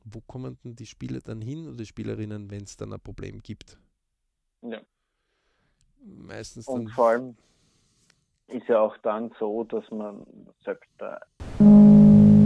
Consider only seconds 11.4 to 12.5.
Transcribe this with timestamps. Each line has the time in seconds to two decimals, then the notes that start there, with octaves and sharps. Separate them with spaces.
11.60 D#3 G#3
11.86 D#3
12.13 G#2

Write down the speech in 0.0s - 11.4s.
wo kommen denn die Spieler dann hin oder die Spielerinnen, wenn es dann ein Problem gibt? Ja. Meistens Und vor allem ist ja auch dann so, dass man selbst der